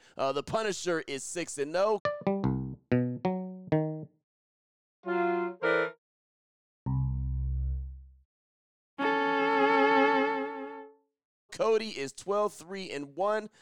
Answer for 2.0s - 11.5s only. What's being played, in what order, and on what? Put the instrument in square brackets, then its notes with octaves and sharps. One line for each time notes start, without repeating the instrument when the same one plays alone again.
[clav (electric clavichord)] D5
G3
C2
B2
F#3
D#3
[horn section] F#3 F4
E3 A4 A#4 C5 D5
[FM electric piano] C2
[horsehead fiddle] C#4 A4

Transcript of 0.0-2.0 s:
Uh, the Punisher is 6 and 0.